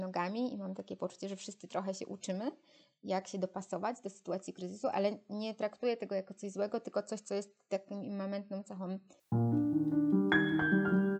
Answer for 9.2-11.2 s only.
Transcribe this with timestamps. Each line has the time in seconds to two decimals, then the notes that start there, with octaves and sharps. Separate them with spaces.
9.32 A#2
9.52 D4
9.72 D#3
9.92 D4
10.12 G3
10.32 D#3 G#6
10.52 D#3
10.59 G6
10.72 G3
10.85 F6
10.92 G3